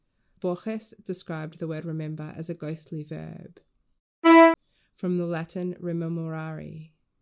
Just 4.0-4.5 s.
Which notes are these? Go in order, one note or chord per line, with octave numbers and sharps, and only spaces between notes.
E4